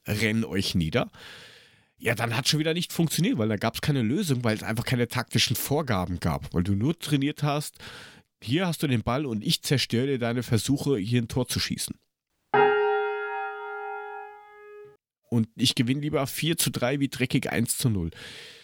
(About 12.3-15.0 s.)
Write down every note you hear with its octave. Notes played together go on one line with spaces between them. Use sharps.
G#4 G5 A#5 F6